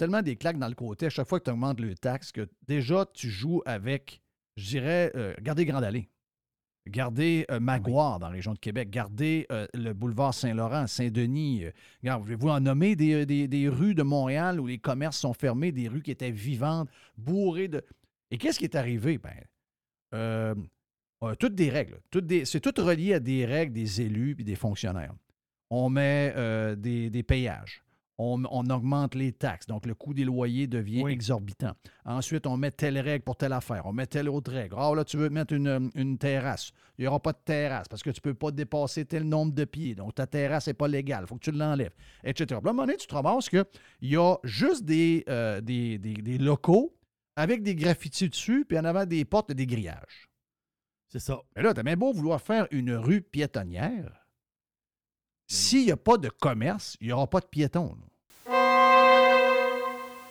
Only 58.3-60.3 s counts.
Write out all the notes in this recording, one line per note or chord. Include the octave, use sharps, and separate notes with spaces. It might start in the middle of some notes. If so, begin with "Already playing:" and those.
B3 C5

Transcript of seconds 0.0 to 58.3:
tellement des claques dans le côté à chaque fois que tu augmentes le taxe que déjà, tu joues avec, je dirais, euh, garder Grande Allée. Gardez euh, Maguire dans la région de Québec. Gardez euh, le boulevard Saint-Laurent, Saint-Denis. Euh, voulez-vous en nommer des, rues de Montréal où les commerces sont fermés, des rues qui étaient vivantes, bourrées de. Et qu'est-ce qui est arrivé? Ben, toutes des règles. c'est tout relié à des règles des élus et des fonctionnaires. On met des, des payages on, augmente les taxes. Donc, le coût des loyers devient exorbitant. Ensuite, on met telle règle pour telle affaire. On met telle autre règle. Ah, là, tu veux mettre une, terrasse. Il n'y aura pas de terrasse parce que tu ne peux pas dépasser tel nombre de pieds. Donc, ta terrasse n'est pas légale. Il faut que tu l'enlèves, etc. Puis, à un moment donné, tu te ramasses qu'il y a juste euh, des, des, locaux avec des graffitis dessus, puis en avant des portes et des grillages. C'est ça. Mais là, t'as même beau vouloir faire une rue piétonnière. S'il n'y a pas de commerce, il n'y aura pas de piétons.